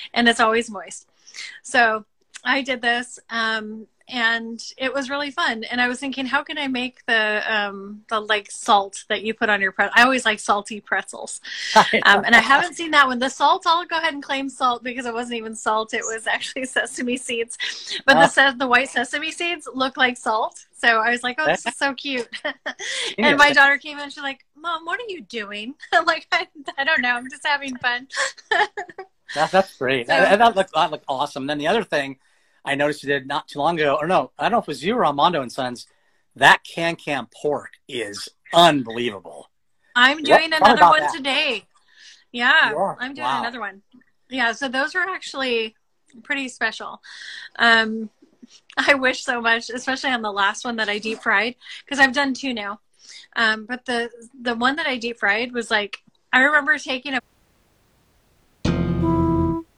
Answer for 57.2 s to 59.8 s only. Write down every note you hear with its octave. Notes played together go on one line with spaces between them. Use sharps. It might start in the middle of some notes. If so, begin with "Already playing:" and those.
F1 E2 F3
E4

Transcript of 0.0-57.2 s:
and it's always moist. So I did this. Um, and it was really fun. And I was thinking, how can I make the um, the like salt that you put on your pretzel? I always like salty pretzels, um, and I haven't seen that one. The salt, I'll go ahead and claim salt because it wasn't even salt; it was actually sesame seeds. But the the white sesame seeds look like salt, so I was like, oh, this is so cute. and my daughter came in, she's like, Mom, what are you doing? I'm like, I, I don't know, I'm just having fun. that, that's great. So, that, that looked that looked awesome. And then the other thing I noticed you did not too long ago, or no, I don't know if it was you or Armando and Sons. That can can pork is unbelievable. I'm doing what, another one that? today. Yeah, I'm doing wow. another one. Yeah, so those are actually pretty special. Um, I wish so much, especially on the last one that I deep fried, because I've done two now. Um, but the the one that I deep fried was like I remember taking a